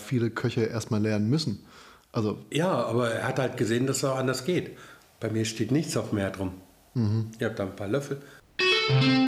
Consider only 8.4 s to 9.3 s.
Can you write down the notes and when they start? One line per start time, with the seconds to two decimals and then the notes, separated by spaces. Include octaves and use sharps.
8.60 F#4
8.72 A4
8.89 C3
9.01 C4